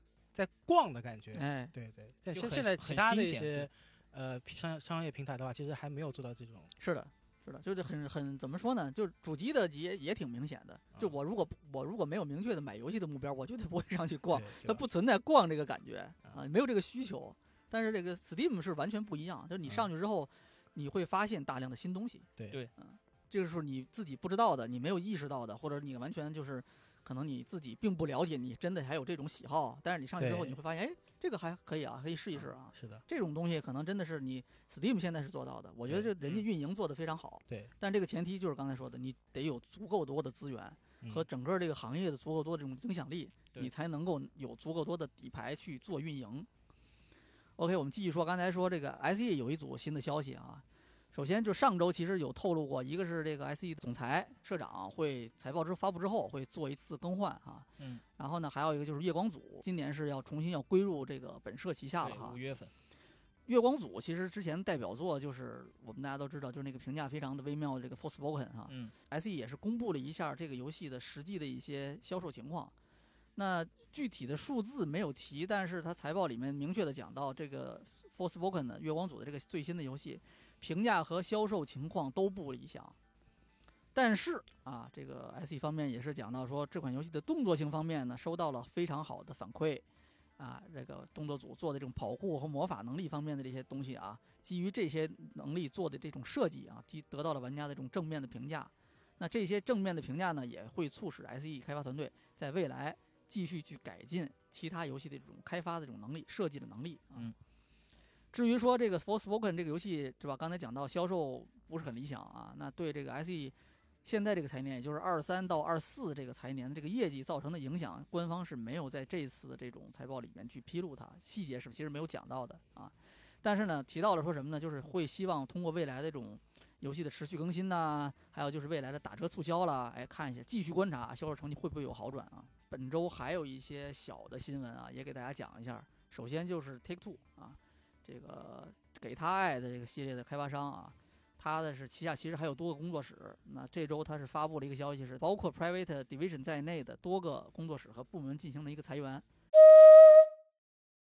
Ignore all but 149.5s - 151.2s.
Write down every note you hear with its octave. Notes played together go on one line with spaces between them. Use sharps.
D#5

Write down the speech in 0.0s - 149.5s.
在逛的感觉。哎，对对，但现现在其他的一些呃商商业平台的话，其实还没有做到这种。是的，是的，就是很很怎么说呢？就是主机的也也挺明显的。就我如果我如果没有明确的买游戏的目标，我绝对不会上去逛，它不存在逛这个感觉啊啊，没有这个需求。但是这个 Steam 是完全不一样，就是你上去之后，你会发现大量的新东西，对对这个是你自己不知道的，你没有意识到的，或者你完全就是可能你自己并不了解，你真的还有这种喜好，但是你上去之后你会发现，哎，这个还可以啊，可以试一试啊。是的，这种东西可能真的是你 Steam 现在是做到的，我觉得这人家运营做得非常好，对，但这个前提就是刚才说的，你得有足够多的资源嗯和整个这个行业的足够多的这种影响力，你才能够有足够多的底牌去做运营。OK，我们继续说，刚才说这个 SE 有一组新的消息啊。首先，就上周其实有透露过，一个是这个 SE 总裁、社长会财报之发布之后会做一次更换啊。嗯，然后呢，还有一个就是月光组，今年是要重新要归入这个本社旗下了，哈五。月份，月光组其实之前代表作就是我们大家都知道，就是那个评价非常的微妙的这个 Forspoken 哈。嗯 SE 也是公布了一下这个游戏的实际的一些销售情况。那具体的数字没有提，但是它财报里面明确的讲到，这个 Forspoken 的月光组的这个最新的游戏 评价和销售情况都不理想。但是啊，这个 SE 方面也是讲到说，这款游戏的动作性方面呢，收到了非常好的反馈。啊，这个动作组做的这种跑酷和魔法能力方面的这些东西啊，基于这些能力做的这种设计啊，得得到了玩家的这种正面的评价。那这些正面的评价呢，也会促使 SE 开发团队在未来 继续去改进其他游戏的这种开发的这种能力、设计的能力啊。嗯 至于说这个《Forspoken》这个游戏是吧？刚才讲到销售不是很理想啊，那对这个 SE 现在这个财年，也就是二三到二四这个财年的这个业绩造成的影响，官方是没有在这次这种财报里面去披露它，细节是其实没有讲到的啊。但是呢，提到了说什么呢？就是会希望通过未来的这种游戏的持续更新呐、还有就是未来的打折促销啦，哎，看一下，继续观察销售成绩会不会有好转啊。本周还有一些小的新闻啊，也给大家讲一下。首先就是 Take Two 啊，这个给他爱的这个系列的开发商啊，他的是旗下其实还有多个工作室。那这周他是发布了一个消息，是包括 Private Division 在内的多个工作室和部门进行了一个裁员。